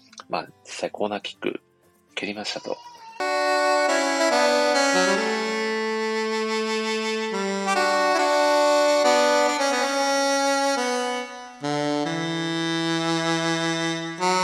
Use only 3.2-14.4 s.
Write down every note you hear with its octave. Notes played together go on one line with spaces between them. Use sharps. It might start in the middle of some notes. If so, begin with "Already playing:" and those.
Already playing: D4 F#4
C#4 E4
E4
B3 D4
C#4
F#3
G3
A3
G3
G4
D4 F#4
E4
D4 F#4
B3 D4
D4
C#4
B3
C#4
B3
D3
E3
F#3